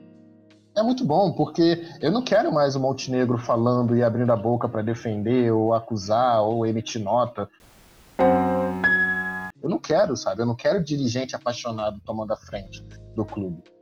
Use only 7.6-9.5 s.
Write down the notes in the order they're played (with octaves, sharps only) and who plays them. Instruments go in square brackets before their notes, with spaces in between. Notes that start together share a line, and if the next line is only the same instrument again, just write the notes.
[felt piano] F#2 F#5 [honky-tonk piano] C4
[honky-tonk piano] G#6